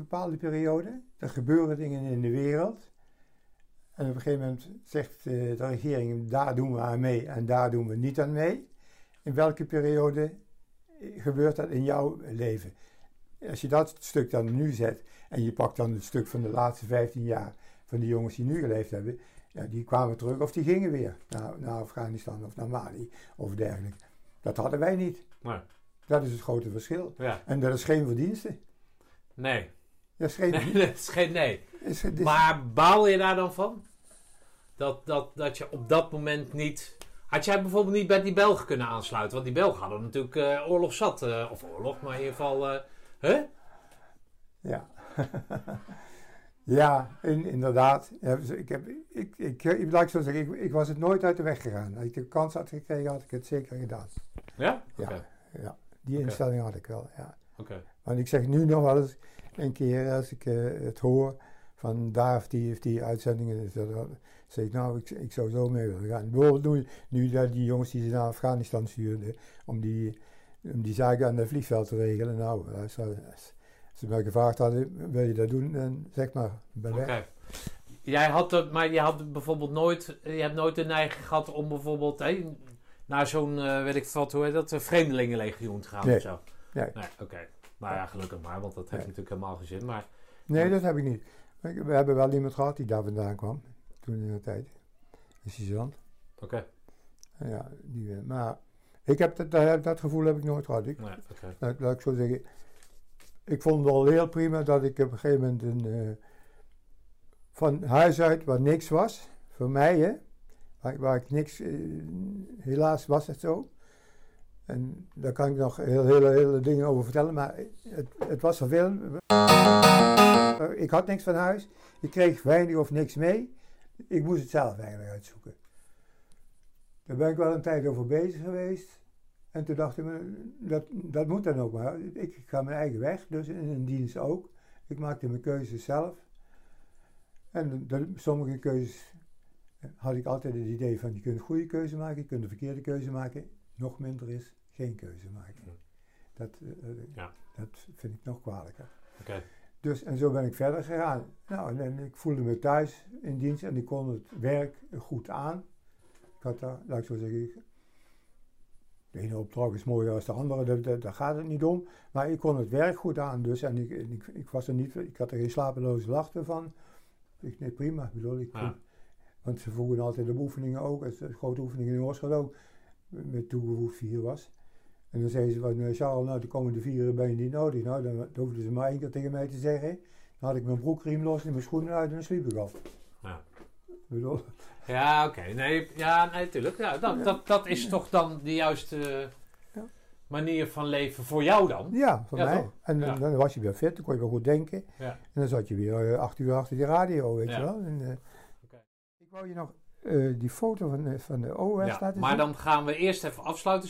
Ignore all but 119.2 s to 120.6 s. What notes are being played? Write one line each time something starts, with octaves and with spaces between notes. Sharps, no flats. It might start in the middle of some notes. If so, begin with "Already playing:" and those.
G#2
D#3 F#3 B3 F#4
G#2
D#3 F#3 B3 F#4
A#2
G#3 B3
A#2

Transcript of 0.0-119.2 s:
bepaalde periode. Er gebeuren dingen in de wereld. En op een gegeven moment zegt eh, de regering, daar doen we aan mee en daar doen we niet aan mee. In welke periode eh, gebeurt dat in jouw leven? Als je dat stuk dan nu zet en je pakt dan het stuk van de laatste 15 jaar van die jongens die nu geleefd hebben, ja, die kwamen terug of die gingen weer naar, naar Afghanistan of naar Mali of dergelijke. Dat hadden wij niet. Maar, Dat is het grote verschil. ja, En dat is geen verdienste. nee. Dat is geen, Nee, dat is geen nee. is, is- Maar baal je daar dan van? Dat, dat, dat je op dat moment niet... Had jij bijvoorbeeld niet bij die Belgen kunnen aansluiten? Want die Belgen hadden natuurlijk eh, oorlog zat. eh, of oorlog, maar in ieder geval... hè? Ja. Ja, in- inderdaad. Dus Ik, heb, ik, ik, ik, laat ik zo zeggen, ik, ik was het nooit uit de weg gegaan. Als ik de kans had gekregen, had ik het zeker gedaan. Ja? Ja. Ja, die instelling had ik wel, ja. Oké. Want ik zeg nu nog wel eens een keer als ik eh, het hoor van daar of die, of die uitzendingen, dat- zeg ik nou, ik, ik zou zo mee willen gaan. Bijvoorbeeld nu, nu dat die jongens die ze naar Afghanistan stuurden, om die, om die zaken aan het vliegveld te regelen. Nou, als ze, als ze mij gevraagd hadden, wil je dat doen, dan zeg maar, ben weg. Jij had het, maar je had bijvoorbeeld nooit, je hebt nooit de neiging gehad om bijvoorbeeld hé, naar zo'n, eh, weet ik wat, hoe heet dat, een vreemdelingenlegioen te gaan Nee. of zo. Nee. Nee, oké. Nou ja, gelukkig maar, want dat heeft Nee. natuurlijk helemaal geen zin. Maar Nee, dat heb ik niet. We hebben wel iemand gehad die daar vandaan kwam, toen in de tijd. In Suzanne. oké, Ja, die, eh, maar ik heb dat, dat, dat gevoel heb ik nooit gehad. Ik, nee, oké. laat, laat ik zo zeggen. Ik vond het al heel prima dat ik op een gegeven moment een, eh, van huis uit waar niks was, voor mij hè, waar, ik niks, eh, helaas was het zo. En daar kan ik nog heel, hele, hele dingen over vertellen, maar het, het was vervelend.